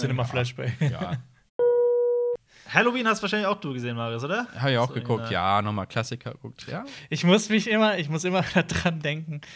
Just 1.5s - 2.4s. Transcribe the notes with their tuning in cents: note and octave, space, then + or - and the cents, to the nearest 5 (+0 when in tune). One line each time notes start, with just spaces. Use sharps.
B4 -40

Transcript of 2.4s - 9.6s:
Halloween hast wahrscheinlich auch du gesehen, Marius, oder? habe ich auch So, geguckt. ja. Nochmal Klassiker geguckt. Ja. Ich muss mich immer, ich muss immer dran denken,